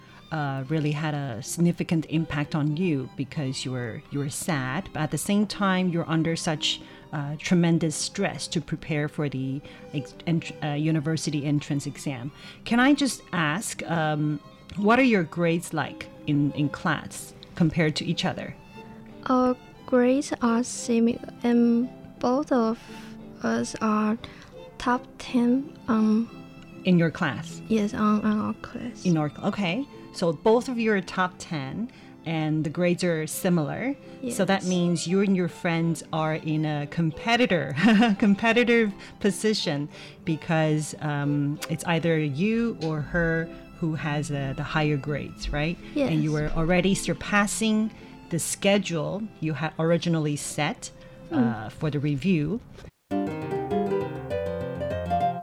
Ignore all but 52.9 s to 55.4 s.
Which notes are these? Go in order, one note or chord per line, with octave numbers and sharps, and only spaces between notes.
G3 D4 F4
D#3 C4 D#4
C3
D2 D#4 G4
G3 F4 G#4
D#3 G4 B4
C3
D2
F2 B4 D5
F3
C3
F2
D5
F2 C5 D#5
F3 D5 F5
C3 F5